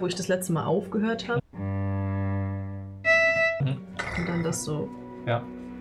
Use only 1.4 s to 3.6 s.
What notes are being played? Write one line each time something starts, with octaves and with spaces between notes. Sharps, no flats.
G2
E5